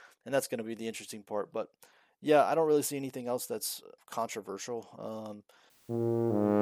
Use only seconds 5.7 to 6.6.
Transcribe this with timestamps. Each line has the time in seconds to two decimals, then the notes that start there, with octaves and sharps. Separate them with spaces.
5.89 A#2
6.31 G#2